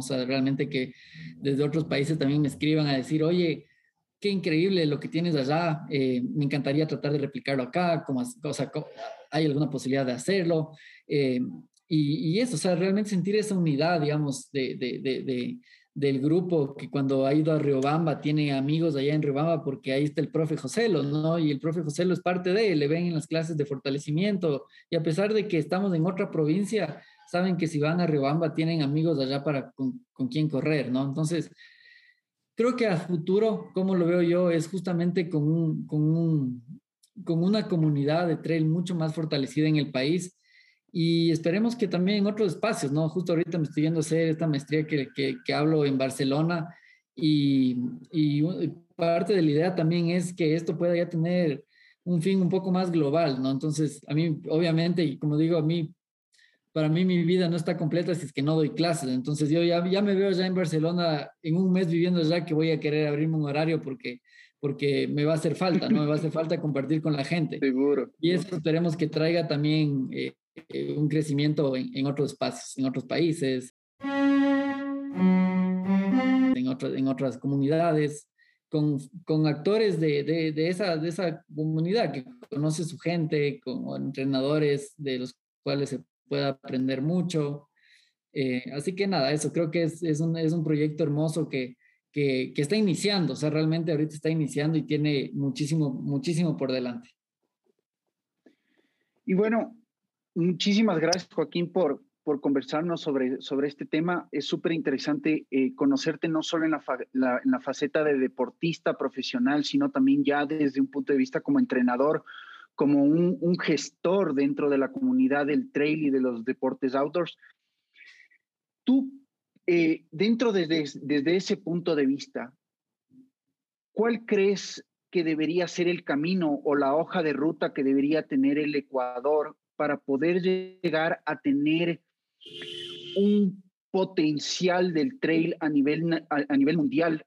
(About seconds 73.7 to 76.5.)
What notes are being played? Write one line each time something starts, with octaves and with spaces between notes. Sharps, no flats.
C#4
F#3
G3
C4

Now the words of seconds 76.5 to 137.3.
en, en otras comunidades, con, con actores de, de, de, esa, de esa comunidad que conoce su gente, con entrenadores de los cuales se pueda aprender mucho. Eh, así que nada, eso creo que es, es, un, es un proyecto hermoso que, que, que, está iniciando, o sea, realmente ahorita está iniciando y tiene muchísimo, muchísimo por delante. Y bueno, muchísimas gracias, Joaquín, por, por conversarnos sobre, sobre este tema. Es súper interesante eh, conocerte no solo en la, en la, faceta de deportista profesional, sino también ya desde un punto de vista como entrenador, como un, un gestor dentro de la comunidad del trail y de los deportes outdoors. Tú, eh, dentro desde, desde ese punto de vista, ¿cuál crees que debería ser el camino o la hoja de ruta que debería tener el Ecuador para poder llegar a tener un potencial del trail a nivel, a, nivel mundial,